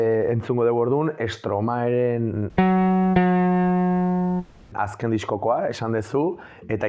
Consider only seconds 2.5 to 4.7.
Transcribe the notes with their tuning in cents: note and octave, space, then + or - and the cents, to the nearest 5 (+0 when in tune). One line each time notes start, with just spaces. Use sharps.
F#3 +15
F#3 -40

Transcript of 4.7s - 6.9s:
azken diskokoa esan dezu, eta